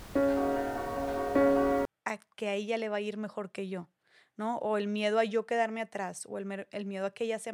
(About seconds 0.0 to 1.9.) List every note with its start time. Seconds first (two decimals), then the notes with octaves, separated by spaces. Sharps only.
0.15 C#3 C#4
0.36 A#3 D#4 F#4
0.56 C#3
0.75 A#3 D#4 F#4
0.96 C#3
1.14 A#3 D#4 F#4
1.34 C#3 C#4
1.55 A#3 D#4 F#4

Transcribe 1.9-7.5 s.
a que a ella le va a ir mejor que yo. ¿No? O el miedo a yo quedarme atrás, o el, el miedo a que ella sea